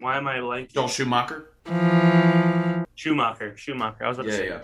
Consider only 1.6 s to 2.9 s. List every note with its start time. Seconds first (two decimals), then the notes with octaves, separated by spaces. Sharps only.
1.70 E3 F3